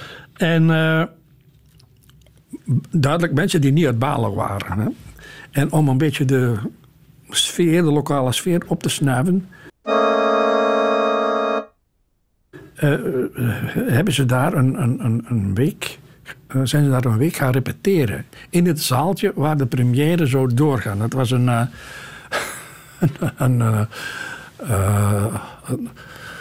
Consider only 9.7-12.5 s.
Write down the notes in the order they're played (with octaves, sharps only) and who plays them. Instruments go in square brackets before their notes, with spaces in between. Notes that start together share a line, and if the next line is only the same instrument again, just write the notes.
[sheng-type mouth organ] A3 A#3 C#4 D#5 D#6